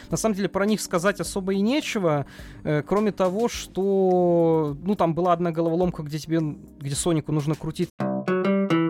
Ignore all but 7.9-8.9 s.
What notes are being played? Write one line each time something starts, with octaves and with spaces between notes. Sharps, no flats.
C2
F#3
G3
E3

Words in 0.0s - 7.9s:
На самом деле про них сказать особо и нечего, э, кроме того, что, ну, там была одна головоломка, где тебе, где Сонику нужно крутить